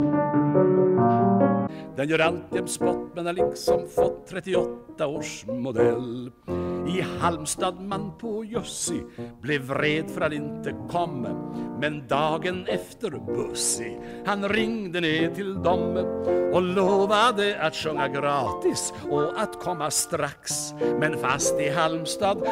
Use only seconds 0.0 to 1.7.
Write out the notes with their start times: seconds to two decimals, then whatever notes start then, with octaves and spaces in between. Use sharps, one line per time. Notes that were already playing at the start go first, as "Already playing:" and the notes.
Already playing: D3 D4
0.13 D4
0.34 D3
0.55 F#3
0.77 F#3
0.97 A#2
1.19 G3
1.40 C#4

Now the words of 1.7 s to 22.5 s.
Den gör alltjämt spott men har liksom fått 38 års modell. I Halmstad man på Jussi blev vred för att inte komma Men dagen efter Bussi han ringde ner till dem och lovade att sjunga gratis och att komma strax. Men fast i Halmstad